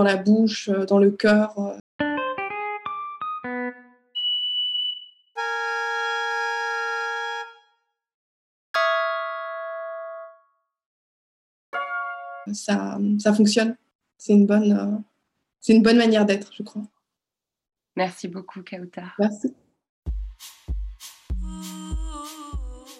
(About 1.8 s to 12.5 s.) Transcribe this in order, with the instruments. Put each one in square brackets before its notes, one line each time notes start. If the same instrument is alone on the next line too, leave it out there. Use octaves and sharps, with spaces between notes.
[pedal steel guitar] D4
C5
G4
G#4
D6
D#6
B3
[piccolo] F#7
[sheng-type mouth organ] A#4 G#5
[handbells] E5 C#6 D#6 F6 G#6
[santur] C#5 F5